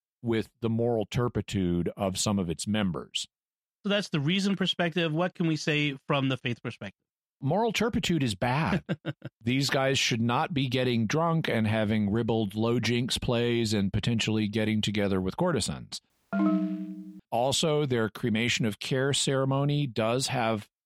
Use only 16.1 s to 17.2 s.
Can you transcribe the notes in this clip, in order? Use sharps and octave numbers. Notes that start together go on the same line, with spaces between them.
G3
D#4
F#3